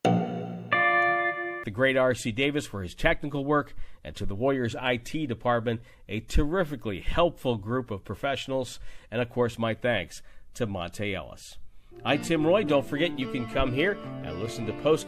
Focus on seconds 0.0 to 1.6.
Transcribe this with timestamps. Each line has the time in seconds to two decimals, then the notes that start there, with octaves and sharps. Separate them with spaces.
0.05 A#1
0.73 F4 D5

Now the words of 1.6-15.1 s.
the great R.C. Davis for his technical work and to the Warriors IT department, a terrifically helpful group of professionals. And of course, my thanks to Monta Ellis. I'm Tim Roye. Don't forget you can come here and listen to post